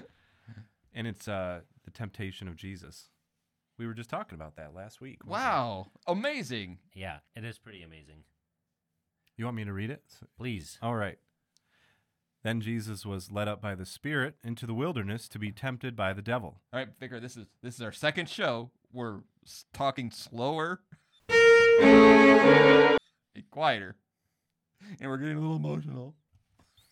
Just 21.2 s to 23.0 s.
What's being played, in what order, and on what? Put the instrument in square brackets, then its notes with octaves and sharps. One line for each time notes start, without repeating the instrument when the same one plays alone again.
[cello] A#4
[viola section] A3 G#4 [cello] C#4
[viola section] D3 A#4 B4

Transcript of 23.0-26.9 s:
and quieter, and we're getting a little emotional.